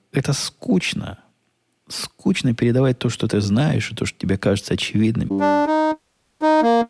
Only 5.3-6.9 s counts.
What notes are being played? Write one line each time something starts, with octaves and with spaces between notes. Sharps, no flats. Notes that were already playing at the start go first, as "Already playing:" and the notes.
Already playing: G2
D4
D#4
D#4
A#3